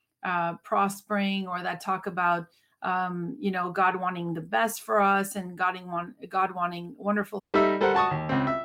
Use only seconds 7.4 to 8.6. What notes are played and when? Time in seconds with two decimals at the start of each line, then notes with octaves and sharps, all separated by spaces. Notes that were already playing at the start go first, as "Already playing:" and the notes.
7.54 G3 D#4 A4 D#5 E5
7.81 G3 A4 A#4 C5 F#5
7.94 F#4 A5 C#6 D#6
8.11 D#2
8.29 C#2 C4
8.47 E5